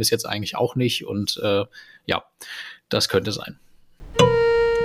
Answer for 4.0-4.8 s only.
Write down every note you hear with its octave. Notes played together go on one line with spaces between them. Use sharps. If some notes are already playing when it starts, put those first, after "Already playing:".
A#4 B4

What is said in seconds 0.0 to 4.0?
ist jetzt eigentlich auch nicht. Und äh, ja, das könnte sein.